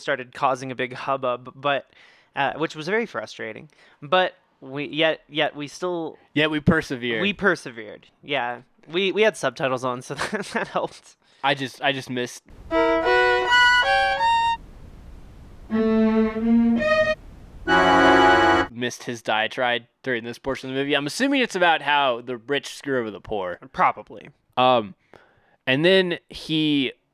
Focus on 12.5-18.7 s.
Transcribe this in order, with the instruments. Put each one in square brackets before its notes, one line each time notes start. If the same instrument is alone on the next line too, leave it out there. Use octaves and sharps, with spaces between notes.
[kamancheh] E4 A#4
F#4 B4
B5 F#6
C#5 G5
A#5
[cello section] A3
A#3
D#5
[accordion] F#2 F3 C#4 E4 F#4 F#6